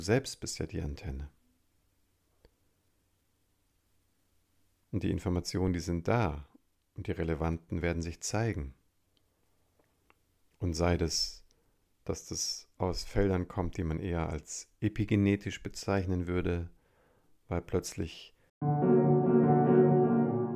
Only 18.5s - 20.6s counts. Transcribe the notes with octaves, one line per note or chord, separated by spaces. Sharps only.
D3
F#3 A#3
D3
F#3 A#3
D3
F#3 A#3
D3
F#3 A#3
A#2